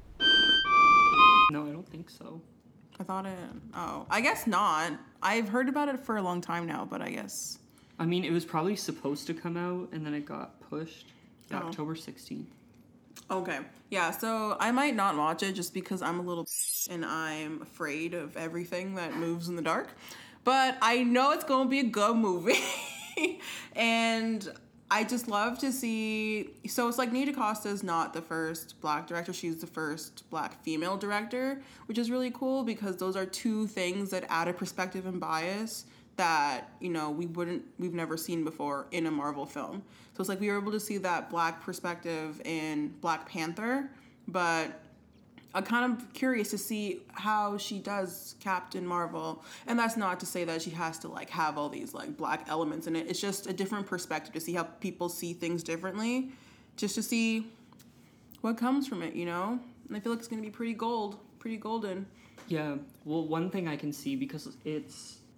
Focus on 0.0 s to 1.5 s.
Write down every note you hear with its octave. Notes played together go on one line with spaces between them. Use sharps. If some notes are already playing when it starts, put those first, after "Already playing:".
G6
D6
C6 D#6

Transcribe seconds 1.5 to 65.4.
No, I don't think so. I thought it. Oh, I guess not. I've heard about it for a long time now, but I guess. I mean, it was probably supposed to come out and then it got pushed. Oh. October 16th. Okay. Yeah. So I might not watch it just because I'm a little and I'm afraid of everything that moves in the dark. But I know it's going to be a good movie. and I just love to see. So it's like Nia DaCosta is not the first black director. She's the first black female director, which is really cool because those are two things that add a perspective and bias that you know we wouldn't we've never seen before in a Marvel film. So it's like we were able to see that black perspective in Black Panther, but I'm kind of curious to see how she does Captain Marvel. And that's not to say that she has to like have all these like black elements in it. It's just a different perspective to see how people see things differently, just to see what comes from it, you know? And I feel like it's gonna be pretty gold, pretty golden. Yeah. Well, one thing I can see because it's,